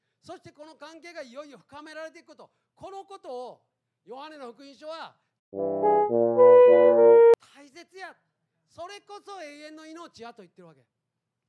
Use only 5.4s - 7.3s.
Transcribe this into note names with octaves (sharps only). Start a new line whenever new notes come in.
G2 E3
G#4
A#2
B4
A#2
A#4